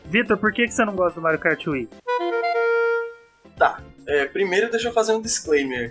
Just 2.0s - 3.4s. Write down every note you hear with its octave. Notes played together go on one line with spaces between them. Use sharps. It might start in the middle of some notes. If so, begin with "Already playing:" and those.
B4
F4
A#4
F5
A#4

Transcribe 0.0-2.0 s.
Vitor, por que, que você não gosta do Mario Kart Wii?